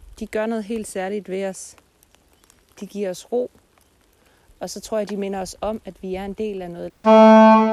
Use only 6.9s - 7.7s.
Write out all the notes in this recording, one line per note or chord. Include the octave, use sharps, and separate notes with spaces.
A3